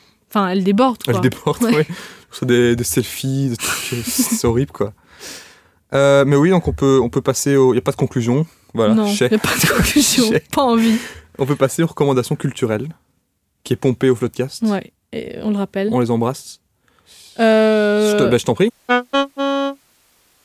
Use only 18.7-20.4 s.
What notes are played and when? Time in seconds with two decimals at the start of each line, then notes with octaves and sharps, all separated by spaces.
18.89 B3
19.14 C#4
19.39 C#4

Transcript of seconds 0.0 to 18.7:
enfin, elle déborde quoi. elle déborde, Ouais. ouais. Des, des selfies, des trucs, euh, c'est horrible quoi. Euh, mais oui, donc on peut, on peut passer au. Il n'y a pas de conclusion. Voilà, non, chais. y a pas de conclusion, pas envie. On peut passer aux recommandations culturelles, qui est pompée au Floodcast. Ouais, et on le rappelle. On les embrasse. Euh, Je te- bah, je t'en prie.